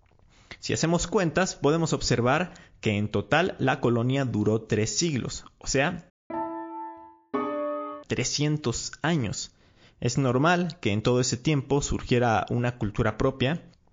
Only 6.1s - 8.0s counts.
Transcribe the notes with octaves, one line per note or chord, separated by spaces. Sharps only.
E4 A5
D4 G#4 D5 C#6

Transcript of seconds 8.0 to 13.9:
300 años. Es normal que en todo ese tiempo surgiera una cultura propia